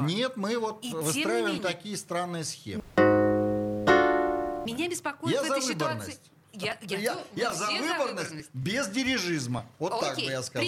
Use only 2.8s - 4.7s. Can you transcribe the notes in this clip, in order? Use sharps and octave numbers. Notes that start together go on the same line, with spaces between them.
G#2 F#4
D4 F4 F#4 A4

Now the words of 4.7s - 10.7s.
Меня беспокоит я в за этой ситуации... выборность. Я, я, Я, то- я за все выборность без дирижизма. Вот так бы Окей, я сказал.